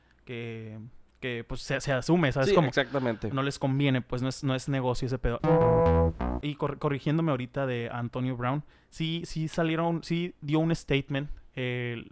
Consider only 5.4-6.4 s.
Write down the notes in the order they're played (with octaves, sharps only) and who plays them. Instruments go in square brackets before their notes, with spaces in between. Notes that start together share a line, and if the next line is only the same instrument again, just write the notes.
[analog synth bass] D#3 [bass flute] E3
[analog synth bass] A#1
E2
B1